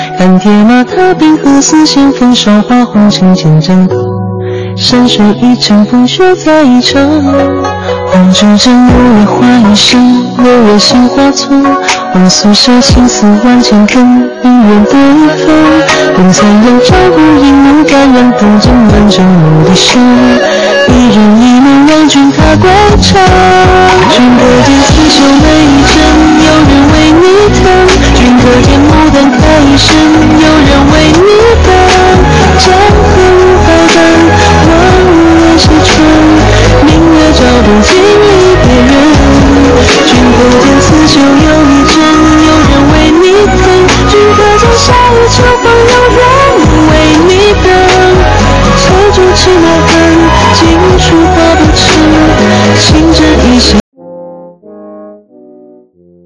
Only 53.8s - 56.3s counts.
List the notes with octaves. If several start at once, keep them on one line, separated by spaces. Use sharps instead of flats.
G#1 G#2 F3 C4
D#2 D#3 G#3
B1 B2 B3 D4
F2